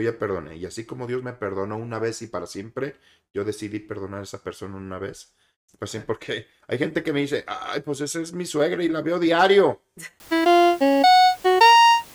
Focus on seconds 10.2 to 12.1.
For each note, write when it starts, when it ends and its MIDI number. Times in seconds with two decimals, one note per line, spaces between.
10.32 10.45 64
10.46 10.71 65
10.81 11.03 61
11.04 11.29 78
11.45 11.57 66
11.61 11.96 82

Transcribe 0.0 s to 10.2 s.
ya perdoné. Y así como Dios me perdonó una vez y para siempre, yo decidí perdonar a esa persona una vez. Pues sí, porque hay gente que me dice, ay, pues esa es mi suegra y la veo diario.